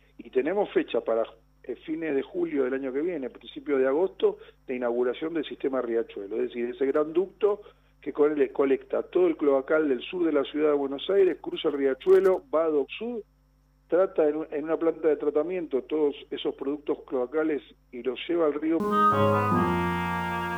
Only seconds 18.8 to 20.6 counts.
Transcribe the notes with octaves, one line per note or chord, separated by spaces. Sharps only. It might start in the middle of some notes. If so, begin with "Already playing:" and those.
Already playing: G#3
D#4
G#2 C#4
B3
F2 A#3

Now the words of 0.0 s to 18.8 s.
Y tenemos fecha para eh, fines de julio del año que viene, principios de agosto, de inauguración del sistema Riachuelo, es decir, ese gran ducto que colecta todo el cloacal del sur de la ciudad de Buenos Aires, cruza el Riachuelo, va a Doc Sud trata en, una planta de tratamiento todos esos productos cloacales y los lleva al río